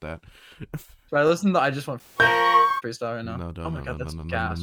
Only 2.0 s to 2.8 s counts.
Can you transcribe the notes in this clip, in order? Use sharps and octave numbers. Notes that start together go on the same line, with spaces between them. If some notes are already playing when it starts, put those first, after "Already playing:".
F3 A#4 C#6 G6